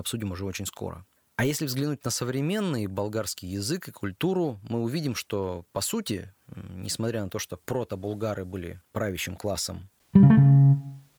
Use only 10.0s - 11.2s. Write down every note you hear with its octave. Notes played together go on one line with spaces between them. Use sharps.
G3
C#3
A3
C#3